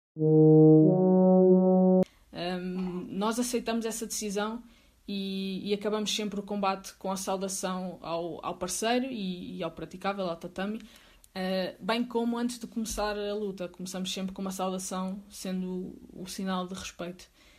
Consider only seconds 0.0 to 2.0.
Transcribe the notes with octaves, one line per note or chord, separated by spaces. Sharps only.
D#3
F#3
F#3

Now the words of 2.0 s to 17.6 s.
um, nós aceitamos essa decisão e, e, acabamos sempre o combate com a saudação ao, ao parceiro e, e, ao praticável, ao tatami, Uh, bem como antes de começar a luta. Começamos sempre com uma saudação, sendo o, o sinal de respeito.